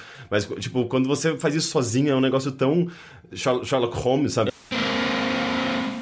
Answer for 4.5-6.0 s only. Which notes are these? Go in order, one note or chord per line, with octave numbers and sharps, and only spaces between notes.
G#3 A#3 C4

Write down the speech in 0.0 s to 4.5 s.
Uhum. Mas, tipo, quando você faz isso sozinho, é um negócio tão Sherlock Holmes, sabe?